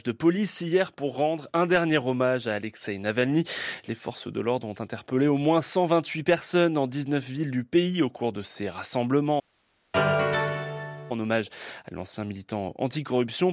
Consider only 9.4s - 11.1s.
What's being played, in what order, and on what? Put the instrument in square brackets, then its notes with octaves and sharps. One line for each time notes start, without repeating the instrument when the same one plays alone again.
[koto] D3 G3 A#4 [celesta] G4 B4 E5
[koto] F#4
A4 A5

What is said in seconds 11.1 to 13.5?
en hommage à l'ancien militant anticorruption,